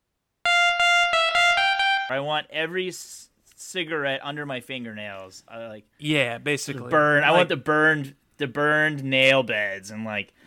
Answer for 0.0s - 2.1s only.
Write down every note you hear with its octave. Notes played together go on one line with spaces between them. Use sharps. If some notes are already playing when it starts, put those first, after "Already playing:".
F5
F5
E5
F5
G5
G5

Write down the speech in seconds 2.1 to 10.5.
I want every c- cigarette under my fingernails. I like yeah, basically burn. I want the burned, the burned nail beds, and like